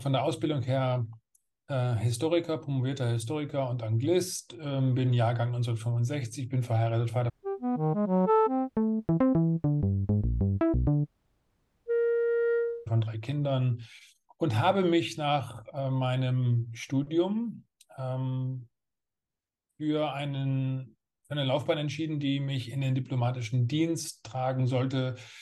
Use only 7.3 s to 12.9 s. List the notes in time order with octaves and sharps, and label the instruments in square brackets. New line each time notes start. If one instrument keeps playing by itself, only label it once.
[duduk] G4
B3
D#3
G#3
F#3
A4
C4
[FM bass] A3
E3
C4
E3
D3
G2
G#2
A#1
G2
E4
B1
D3
[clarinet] A#4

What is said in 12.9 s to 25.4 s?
von drei Kindern und habe mich nach äh, meinem Studium ähm, für einen, für eine Laufbahn entschieden, die mich in den diplomatischen Dienst tragen sollte,